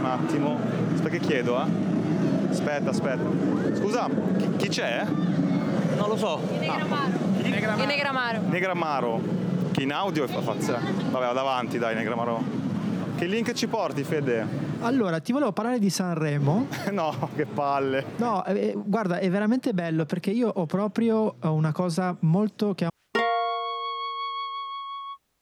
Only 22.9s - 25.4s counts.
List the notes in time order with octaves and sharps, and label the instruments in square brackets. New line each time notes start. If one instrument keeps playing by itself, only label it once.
[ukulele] A#4 F5 [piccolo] C#6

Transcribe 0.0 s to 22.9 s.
un attimo. Aspetta che chiedo, eh. Aspetta, aspetta. Scusa, chi, chi c'è? Non lo so. In Negramaro. In Negramaro. Negramaro. Che in audio è fatta. Vabbè, davanti dai, Negramaro. Che link ci porti, Fede? Allora, ti volevo parlare di Sanremo. no, che palle. No, eh, guarda, è veramente bello perché io ho proprio una cosa molto, che ha